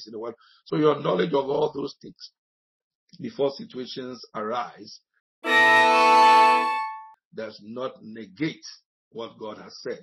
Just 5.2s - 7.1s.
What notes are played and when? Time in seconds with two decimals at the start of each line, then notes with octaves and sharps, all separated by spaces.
5.45 B3 E4 A4 D6 A#6
5.91 A5 C#6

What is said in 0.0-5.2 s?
is in the world. So your knowledge of all those things before situations arise